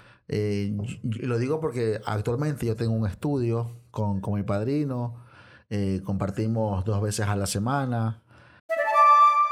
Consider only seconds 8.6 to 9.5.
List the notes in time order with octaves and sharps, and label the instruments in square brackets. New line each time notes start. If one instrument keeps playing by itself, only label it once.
[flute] E5
D5
A5
D6